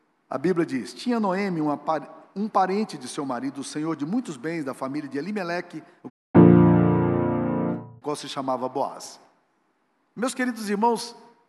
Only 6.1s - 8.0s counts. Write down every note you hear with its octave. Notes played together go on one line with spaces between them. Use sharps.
F2 A#2 D3 F3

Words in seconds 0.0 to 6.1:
a Bíblia diz: Tinha Noemi uma, um parente de seu marido, o senhor de muitos bens da família de Elimeleque, o